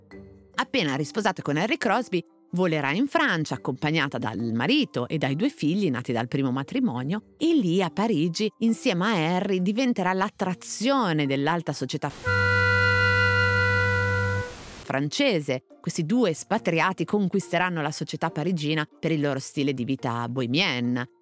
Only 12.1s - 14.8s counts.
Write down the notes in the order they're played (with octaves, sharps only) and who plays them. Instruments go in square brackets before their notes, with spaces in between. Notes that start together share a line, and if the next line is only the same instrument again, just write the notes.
[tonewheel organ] G2 [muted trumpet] B4 [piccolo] F6